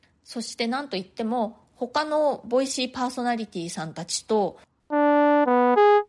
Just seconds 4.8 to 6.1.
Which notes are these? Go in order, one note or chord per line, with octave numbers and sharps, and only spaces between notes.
D4
B3
G#4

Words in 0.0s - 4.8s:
そしてなんといっても、他のボイシーパーソナリティさんたちと